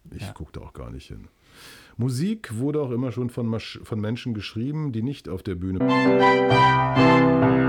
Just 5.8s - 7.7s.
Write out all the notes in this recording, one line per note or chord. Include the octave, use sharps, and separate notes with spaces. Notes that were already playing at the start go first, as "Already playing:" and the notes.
Already playing: C3 G3 B3
A5 C6
G3 B3
G5 B5
C2 G5 B5
C3 E3 A5 C6
C2